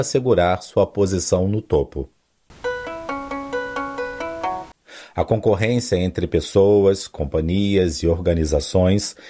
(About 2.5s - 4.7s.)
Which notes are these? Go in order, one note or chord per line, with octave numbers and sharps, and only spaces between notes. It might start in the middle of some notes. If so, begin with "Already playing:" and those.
B4
E4
C#4
C#4
B4
C#4
B4
E4
F#3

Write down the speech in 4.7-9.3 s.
A concorrência entre pessoas, companhias e organizações